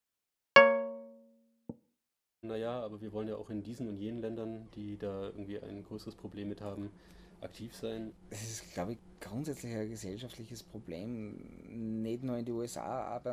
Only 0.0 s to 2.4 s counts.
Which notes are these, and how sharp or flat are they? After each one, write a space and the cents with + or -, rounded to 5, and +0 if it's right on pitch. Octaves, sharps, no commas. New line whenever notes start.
A#3 -20 C#5 +0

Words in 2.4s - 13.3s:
naja, aber wir wollen ja auch in diesen und jenen Ländern, die da irgendwie ein größeres Problem mit haben, aktiv sein. Das ist, glaube ich, grundsätzlich ein gesellschaftliches Problem, nicht nur in den USA, auch bei